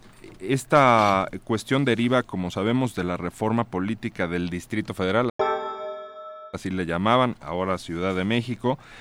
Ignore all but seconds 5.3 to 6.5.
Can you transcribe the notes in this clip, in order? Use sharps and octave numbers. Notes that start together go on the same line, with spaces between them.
G4 A4 D#5 C6 E6